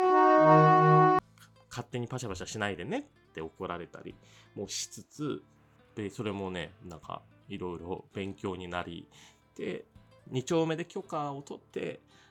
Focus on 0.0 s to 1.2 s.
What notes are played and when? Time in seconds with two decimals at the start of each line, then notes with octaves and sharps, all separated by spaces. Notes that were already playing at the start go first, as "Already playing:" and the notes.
Already playing: F#4
0.11 D#4
0.40 D#3 F#4
0.70 D#3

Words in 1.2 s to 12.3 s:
勝手にパシャパシャしないでねって怒られたりもしつつ、で、それもね、なんか、いろいろ勉強になり、で、2丁目で許可を取って